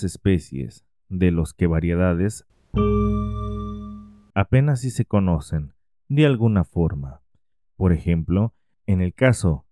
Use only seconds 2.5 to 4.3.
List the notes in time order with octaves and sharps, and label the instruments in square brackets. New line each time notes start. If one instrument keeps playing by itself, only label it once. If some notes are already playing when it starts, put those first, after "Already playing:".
[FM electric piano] B1 G#2 G#3 D6